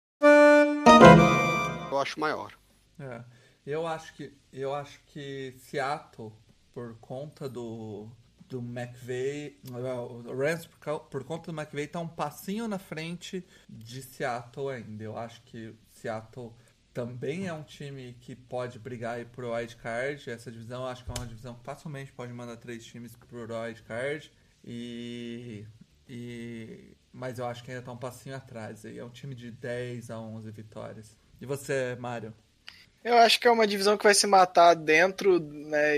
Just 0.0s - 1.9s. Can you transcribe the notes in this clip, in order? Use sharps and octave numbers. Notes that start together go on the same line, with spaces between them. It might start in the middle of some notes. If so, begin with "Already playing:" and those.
D4 D5
A#3 D#4 D#5 A#5 D#6
C#2 E3 B4 C5 F5
D6